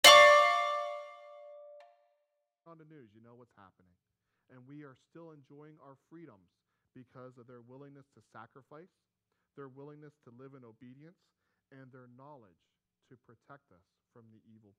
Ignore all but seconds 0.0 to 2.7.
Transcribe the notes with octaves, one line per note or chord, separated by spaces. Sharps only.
D5 F5 C#6 D6